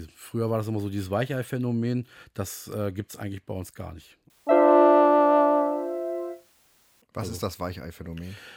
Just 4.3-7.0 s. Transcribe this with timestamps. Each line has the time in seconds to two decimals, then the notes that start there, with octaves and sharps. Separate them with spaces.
4.49 D4 F4 C5 E5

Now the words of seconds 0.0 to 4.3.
früher war das immer so dieses Weichei-Phänomen. Das äh, gibt es eigentlich bei uns gar nicht.